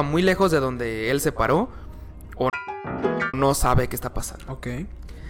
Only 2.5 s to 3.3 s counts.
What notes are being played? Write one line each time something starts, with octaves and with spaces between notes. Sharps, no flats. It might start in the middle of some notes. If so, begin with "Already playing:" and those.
B5 F6 B6 D7 D#7
G4 G#5
D#1 B1 C3
E3 G#3 A#3 B3 F#4 G#4
D6 F6 G6 A6 B6 C#7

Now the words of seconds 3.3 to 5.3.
no sabe qué está pasando. Ok.